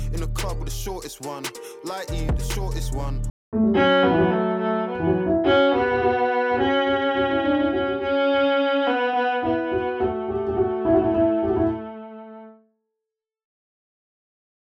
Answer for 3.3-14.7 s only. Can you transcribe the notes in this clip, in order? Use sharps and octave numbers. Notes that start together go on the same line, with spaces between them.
A3
G3
F#3 C#4
F#3 B3
E3
F#3
A3
A3
B3
E3
F#3
E4
C#4 F#4
B3 G4
G4
F#4
G4
C#4 F#4
G4
F#4
E4
D4
E4
C#4 F#4
G4
C#4 F#4
B3
B3
B3 E4
F#4
A3 F#4
G4
G4
F#4
E4
F#4
E4
E4
G4
F#4
E4